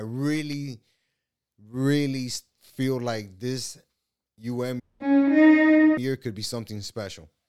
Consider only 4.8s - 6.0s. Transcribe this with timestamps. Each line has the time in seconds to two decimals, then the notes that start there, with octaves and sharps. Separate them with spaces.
5.01 C#4
5.31 D#4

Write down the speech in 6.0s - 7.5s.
year could be something special.